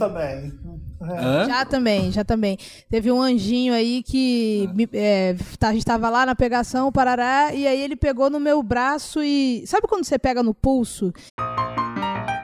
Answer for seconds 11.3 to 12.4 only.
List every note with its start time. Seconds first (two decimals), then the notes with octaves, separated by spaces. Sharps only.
11.38 A#1 D#6
11.57 A#1 C6
11.77 A#2 C6
11.96 G3
12.02 A#5
12.15 A#1
12.28 G5